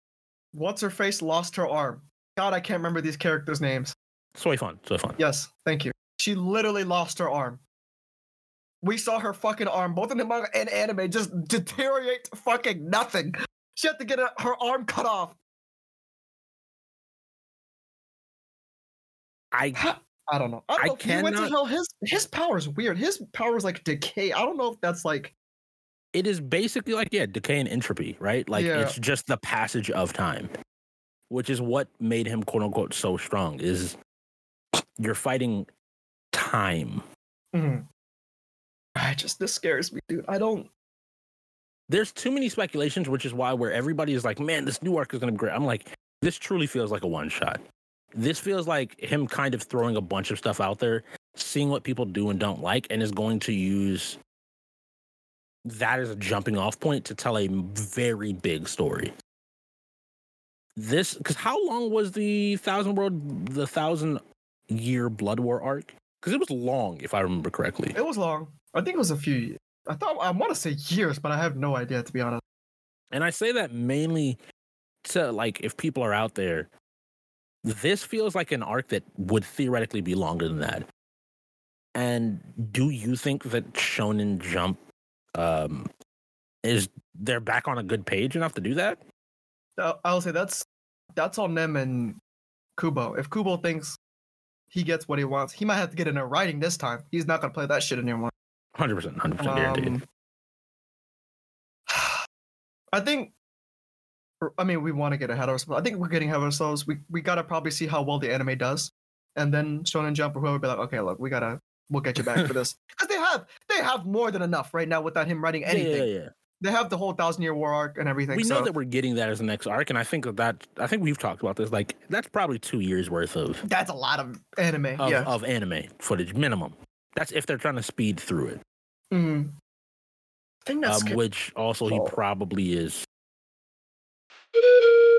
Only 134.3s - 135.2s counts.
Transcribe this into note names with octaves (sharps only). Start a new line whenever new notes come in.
A#4
B4
A#4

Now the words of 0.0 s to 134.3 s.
What's her face lost her arm. God, I can't remember these characters' names. Soi Fon. Yes, thank you. She literally lost her arm. We saw her fucking arm, both in the manga and anime, just deteriorate fucking nothing. She had to get a, her arm cut off. I I don't know. I don't I know if he went to cannot- hell. His his power is weird. His power is like decay. I don't know if that's like it is basically like yeah decay and entropy right like Yeah. it's just the passage of time which is what made him quote unquote so strong is you're fighting time mhm. I just this scares me, dude. I don't there's too many speculations which is why where everybody is like man this new arc is going to be great. I'm like this truly feels like a one shot. This feels like him kind of throwing a bunch of stuff out there seeing what people do and don't like and is going to use that as a jumping off point to tell a very big story. This because how long was the thousand world the thousand year blood war arc? Because it was long if i remember correctly. It was long. I think it was a few years. I thought I want to say years, but I have no idea to be honest. And I say that mainly to like if people are out there, this feels like an arc that would theoretically be longer than that. And do you think that Shonen Jump um is they're back on a good page enough to do that? Uh, I'll say that's that's on them and Kubo. If Kubo thinks he gets what he wants, he might have to get in a writing this time. He's not gonna play that shit anymore. Hundred percent, hundred percent guaranteed. Um, I think. I mean, we want to get ahead of ourselves. I think we're getting ahead of ourselves. We we gotta probably see how well the anime does, and then Shonen Jump or whoever be like, okay, look, we gotta we'll get you back for this because they have they have more than enough right now without him writing Yeah, anything. yeah, yeah. They have the whole thousand year war arc and everything. We so know that we're getting that as the next arc, and I think that, that I think we've talked about this. Like that's probably two years worth of that's a lot of anime. of, yeah. of anime footage minimum. That's if they're trying to speed through it. Mhm. I think that's um, which also he probably is